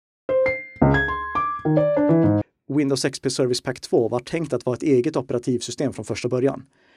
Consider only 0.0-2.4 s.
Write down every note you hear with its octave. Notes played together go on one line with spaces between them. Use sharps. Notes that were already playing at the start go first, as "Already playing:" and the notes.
C5
C7
C#2
G#6
C6
D6
D#3
D5
D4
E3
G#2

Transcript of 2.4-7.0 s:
Windows XP Service Pack 2 var tänkt att vara ett eget operativsystem från första början.